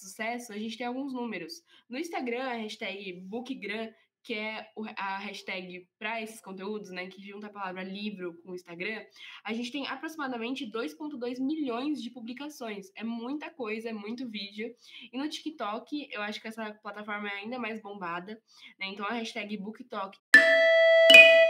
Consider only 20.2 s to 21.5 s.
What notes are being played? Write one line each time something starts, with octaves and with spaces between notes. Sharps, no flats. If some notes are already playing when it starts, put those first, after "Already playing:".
E5 A6
D#7 F#7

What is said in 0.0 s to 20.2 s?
sucesso, a gente tem alguns números. No Instagram, a hashtag Bookgram que é a hashtag para esses conteúdos, né, que junta a palavra livro com o Instagram, a gente tem aproximadamente 2.2 milhões de publicações. É muita coisa, é muito vídeo. E no TikTok, eu acho que essa plataforma é ainda mais bombada, né? Então a hashtag BookTok,